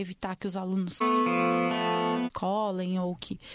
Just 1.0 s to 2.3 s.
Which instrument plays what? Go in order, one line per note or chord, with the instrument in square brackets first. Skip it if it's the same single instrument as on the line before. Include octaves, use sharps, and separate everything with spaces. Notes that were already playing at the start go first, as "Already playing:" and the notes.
Already playing: [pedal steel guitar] A3 [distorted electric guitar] B3
[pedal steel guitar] F3
A3